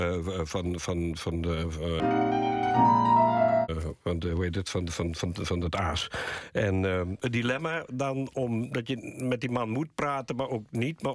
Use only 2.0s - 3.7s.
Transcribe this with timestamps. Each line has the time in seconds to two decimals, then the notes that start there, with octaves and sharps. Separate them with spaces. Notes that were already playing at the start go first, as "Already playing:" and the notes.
Already playing: A#2 G3 C4 D#4 F5
2.11 F#5
2.21 F#5
2.31 G5
2.42 G5
2.52 F#5
2.63 F#5
2.74 A#2 F3 G#3 A#5
2.85 B5
2.95 B5
3.05 A#5
3.16 E5
3.27 F5
3.37 E5
3.48 E5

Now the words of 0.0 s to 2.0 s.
uh, van, van, van, de,